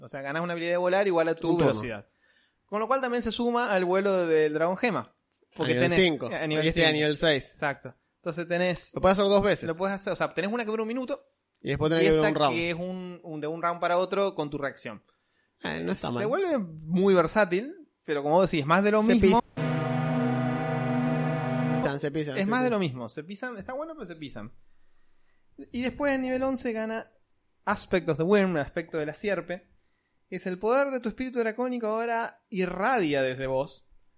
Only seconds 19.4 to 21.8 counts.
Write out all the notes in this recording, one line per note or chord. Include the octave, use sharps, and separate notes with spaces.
C3 D#3 B3